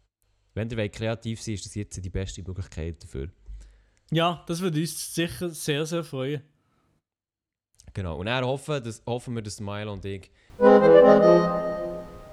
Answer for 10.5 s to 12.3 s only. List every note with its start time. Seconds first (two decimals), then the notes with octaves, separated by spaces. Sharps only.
10.61 G#3 C4 B4
10.81 E3 C5
10.94 D5
11.01 G#3 C4
11.08 D#5
11.21 F3 D#5